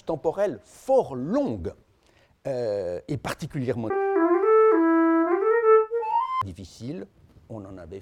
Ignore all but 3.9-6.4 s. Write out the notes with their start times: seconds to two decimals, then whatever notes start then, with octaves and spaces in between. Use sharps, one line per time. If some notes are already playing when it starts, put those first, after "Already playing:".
Already playing: G4
4.16 E4
4.25 F4
4.34 G4
4.43 A4
4.72 E4
5.25 F4
5.32 G4
5.42 A4
5.51 A#4
5.62 A4
5.91 A#4
6.01 A5
6.11 A#5
6.20 C6